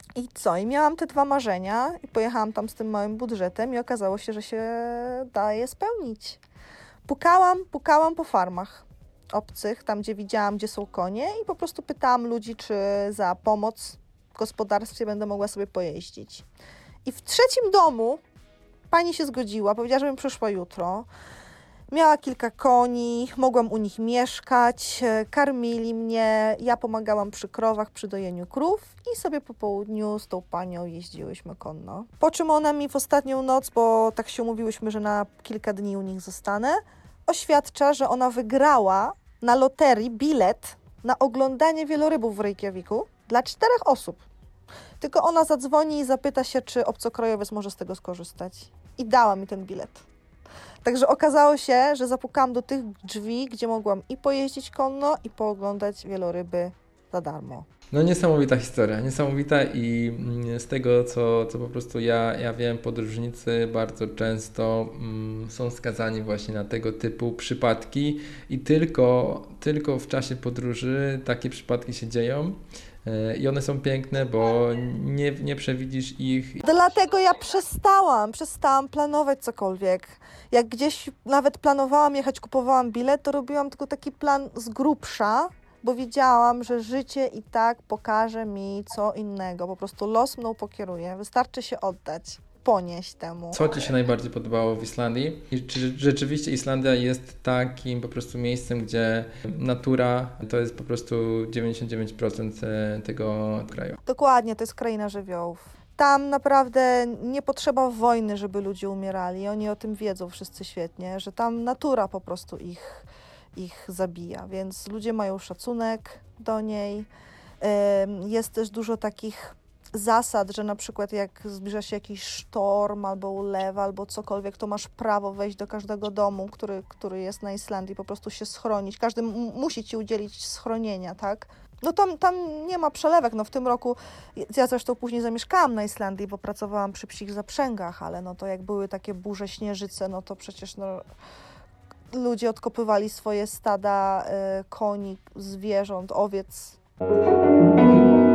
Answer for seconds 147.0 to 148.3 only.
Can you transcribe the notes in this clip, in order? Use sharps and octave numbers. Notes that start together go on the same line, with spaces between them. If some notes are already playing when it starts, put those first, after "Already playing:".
Already playing: F#2
G#3
F#4
D4
F3
B3
F#3
D#4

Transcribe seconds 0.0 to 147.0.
I co? I miałam te dwa marzenia i pojechałam tam z tym małym budżetem i okazało się, że się da je spełnić. Pukałam, pukałam po farmach obcych, tam gdzie widziałam, gdzie są konie i po prostu pytałam ludzi, czy za pomoc w gospodarstwie będę mogła sobie pojeździć. I w trzecim domu pani się zgodziła, powiedziała, żebym przyszła jutro. Miała kilka koni, mogłam u nich mieszkać, e, karmili mnie, ja pomagałam przy krowach, przy dojeniu krów i sobie po południu z tą panią jeździłyśmy konno. Po czym ona mi w ostatnią noc, bo tak się umówiłyśmy, że na kilka dni u nich zostanę, oświadcza, że ona wygrała na loterii bilet na oglądanie wielorybów w Reykjaviku dla czterech osób. Tylko ona zadzwoni i zapyta się, czy obcokrajowiec może z tego skorzystać. I dała mi ten bilet. Także okazało się, że zapukałam do tych drzwi, gdzie mogłam i pojeździć konno, i pooglądać wieloryby za darmo. No niesamowita historia, niesamowita i mm, z tego, co, co po prostu ja, ja wiem, podróżnicy bardzo często mm, są skazani właśnie na tego typu przypadki i tylko, tylko w czasie podróży takie przypadki się dzieją. E, I one są piękne, bo nie, nie przewidzisz ich. Dlatego ja przestałam, przestałam planować cokolwiek. Jak gdzieś nawet planowałam jechać, kupowałam bilet, to robiłam tylko taki plan z grubsza, bo wiedziałam, że życie i tak pokaże mi co innego. Po prostu los mną pokieruje. Wystarczy się oddać, ponieść temu. Co Ci się najbardziej podobało w Islandii? I czy rzeczywiście Islandia jest takim po prostu miejscem, gdzie natura to jest po prostu 99% e, tego kraju? Dokładnie, to jest kraina żywiołów. Tam naprawdę nie potrzeba wojny, żeby ludzie umierali. Oni o tym wiedzą wszyscy świetnie, że tam natura po prostu ich ich zabija, więc ludzie mają szacunek do niej. Jest też dużo takich zasad, że na przykład jak zbliża się jakiś sztorm albo ulewa albo cokolwiek, to masz prawo wejść do każdego domu, który, który jest na Islandii, po prostu się schronić. Każdy musi ci udzielić schronienia, tak? No tam, tam nie ma przelewek. No w tym roku, ja zresztą później zamieszkałam na Islandii, bo pracowałam przy psich zaprzęgach, ale no to jak były takie burze, śnieżyce, no to przecież no, ludzie odkopywali swoje stada y, koni, zwierząt, owiec